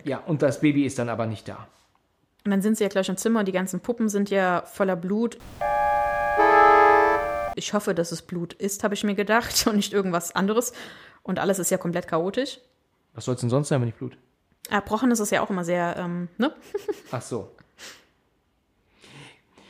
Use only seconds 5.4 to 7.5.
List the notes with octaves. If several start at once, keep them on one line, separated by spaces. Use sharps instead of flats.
D5 F5 G5 G#5
E4 G#4 A4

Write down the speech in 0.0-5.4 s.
Ja, und das Baby ist dann aber nicht da. Und dann sind sie ja gleich im Zimmer. Die ganzen Puppen sind ja voller Blut.